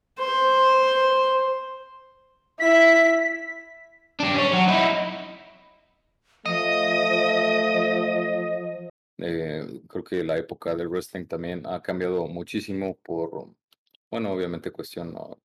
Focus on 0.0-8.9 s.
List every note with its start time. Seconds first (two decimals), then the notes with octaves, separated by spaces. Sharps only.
0.20 C5
2.60 E4 B6
4.20 G3 D4
4.35 C#4 C#5
4.53 F#3 F#4
4.68 D#4 E4
6.46 F3 A3 D#5